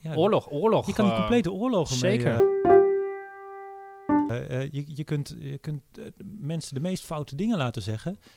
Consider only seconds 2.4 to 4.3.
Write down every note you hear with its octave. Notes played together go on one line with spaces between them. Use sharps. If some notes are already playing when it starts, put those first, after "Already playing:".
Already playing: G4
F4
G4
D4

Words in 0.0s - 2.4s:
ja, oorlog, oorlog. Je kan een eh, complete oorlogen zeker.